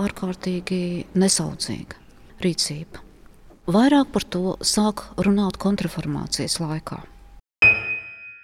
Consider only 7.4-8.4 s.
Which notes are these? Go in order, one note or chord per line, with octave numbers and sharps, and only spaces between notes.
D#7